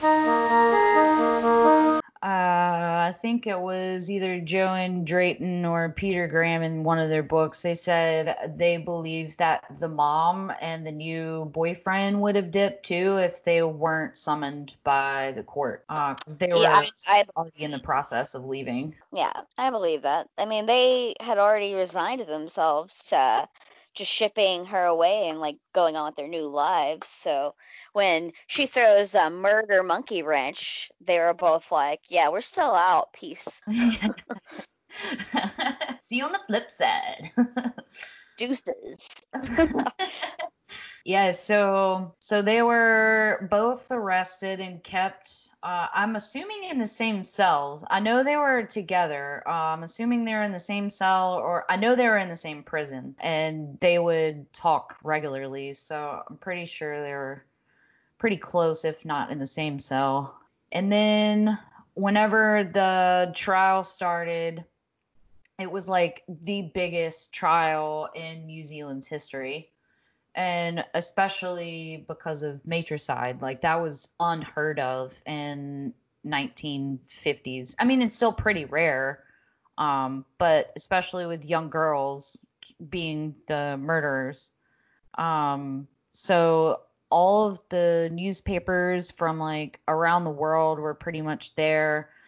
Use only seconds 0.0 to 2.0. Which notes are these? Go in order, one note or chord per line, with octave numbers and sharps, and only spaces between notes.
D#4 A#5
A#3
A#3
G#4
D#4
A#3
A#3
D#4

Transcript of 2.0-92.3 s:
uh, I think it was either Joan Drayton or Peter Graham in one of their books. They said they believed that the mom and the new boyfriend would have dipped too if they weren't summoned by the court. Uh, they were Yeah, I, I already in the process of leaving. Yeah, I believe that. I mean, they had already resigned themselves to just shipping her away and like going on with their new lives. So when she throws a murder monkey wrench, they were both like, "Yeah, we're still out. Peace, See you on the flip side. deuces." Yeah, so so they were both arrested and kept. Uh, I'm assuming in the same cells. I know they were together. Uh, I'm assuming they're in the same cell, or I know they were in the same prison, and they would talk regularly. So I'm pretty sure they were pretty close, if not in the same cell. And then whenever the trial started, it was like the biggest trial in New Zealand's history. And especially because of matricide, like that was unheard of in 1950s. I mean, it's still pretty rare, um, but especially with young girls being the murderers. Um, so all of the newspapers from like around the world were pretty much there